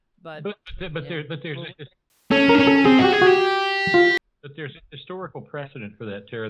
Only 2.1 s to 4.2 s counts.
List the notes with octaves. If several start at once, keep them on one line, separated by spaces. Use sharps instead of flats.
C#4 A4
A#4
D4
C#4
A4
C4 G#4
F#4
G4
G#4
F#4
G4
F4